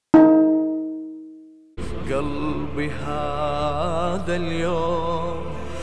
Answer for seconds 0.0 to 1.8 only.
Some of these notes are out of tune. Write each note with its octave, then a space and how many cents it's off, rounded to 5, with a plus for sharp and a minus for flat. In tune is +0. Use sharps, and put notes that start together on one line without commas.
D#4 +25